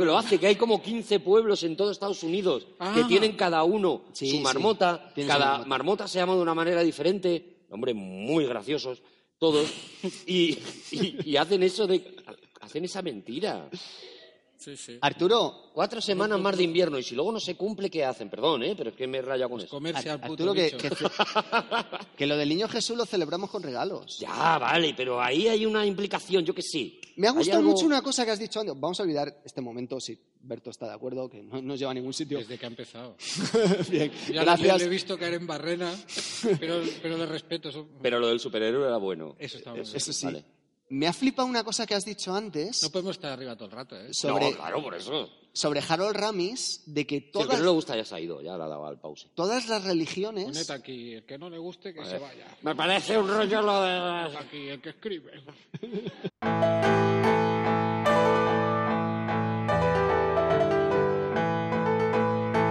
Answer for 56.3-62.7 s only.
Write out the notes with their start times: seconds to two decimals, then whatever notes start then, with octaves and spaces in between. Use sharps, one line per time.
56.42 A2 E3
56.62 E4
56.82 A2 E3 G4
57.23 A2 E3 A4
57.64 A2 E3
58.05 A2 E3 D5
58.16 B4
58.25 A4
58.35 B4
58.47 A2 E3
58.87 A2 E3
59.28 A2 E3
59.68 E2 E3 D5
59.81 B4
59.95 G4
60.09 E2 E3 A4
60.37 E4
60.50 G2 D3 E4
60.60 E4
60.71 G4
60.90 G2 D3 B4
61.32 A2 E3
61.72 A2 E3 B4
61.86 A4
62.00 A4
62.13 A2 E3 B4
62.54 A2 E3 A4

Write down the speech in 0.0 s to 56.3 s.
que lo hace, que hay como 15 pueblos en todo Estados Unidos Ah. que tienen cada uno Sí, su marmota, cada marmota. marmota. se llama de una manera diferente, hombre, muy graciosos todos, y, y- y hacen eso de, hacen esa mentira. Sí, sí. Arturo, Cuatro semanas más de invierno, y si luego no se cumple, ¿qué hacen? Perdón, ¿eh? Pero es que me he rayado con eso. Comerse al puto Arturo que, bicho. que, que lo del niño Jesús lo celebramos con regalos. Ya, vale, pero ahí hay una implicación, yo que sí. Me ha gustado algo- mucho una cosa que has dicho antes. Vamos a olvidar este momento, si Berto está de acuerdo, que no nos lleva a ningún sitio. Desde que ha empezado. Bien, Ya le- gracias. le he visto caer en barrena, pero, pero le respeto. eso- Pero lo del superhéroe era bueno. Eso está muy bien. Eso sí. Vale. Me ha flipado una cosa que has dicho antes No podemos estar arriba todo el rato, ¿eh? sobre, No, claro, por eso. sobre Harold Ramis, de que Si el que todas, no le gusta ya se ha ido, ya la daba al pause. todas las religiones... Poned aquí, el que no le guste, que se vaya. Me parece un rollo lo de... Aquí, el que escribe.